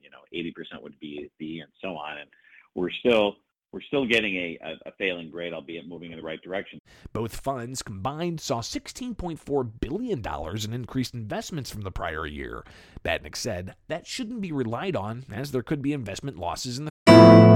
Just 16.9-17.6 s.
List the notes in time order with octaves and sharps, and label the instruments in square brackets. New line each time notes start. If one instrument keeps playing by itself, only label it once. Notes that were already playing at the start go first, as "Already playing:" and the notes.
[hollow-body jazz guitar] A2 F3 B3 [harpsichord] E4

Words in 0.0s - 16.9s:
You know, 80 percent would be B, and so on. And we're still we're still getting a, a, failing grade, albeit moving in the right direction. Both funds combined saw $16.4 billion in increased investments from the prior year. Batinick said that shouldn't be relied on, as there could be investment losses in the